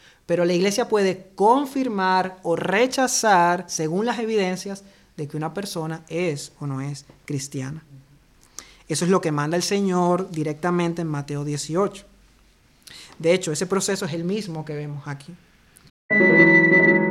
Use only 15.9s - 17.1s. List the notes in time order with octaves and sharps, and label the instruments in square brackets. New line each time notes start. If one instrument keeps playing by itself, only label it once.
[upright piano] G#3 [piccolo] B6
[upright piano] F#3
E3
F#3
F#3
G#3
F#3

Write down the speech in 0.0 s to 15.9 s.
Pero la iglesia puede confirmar o rechazar, según las evidencias, de que una persona es o no es cristiana. Eso es lo que manda el Señor directamente en Mateo 18. De hecho, ese proceso es el mismo que vemos aquí.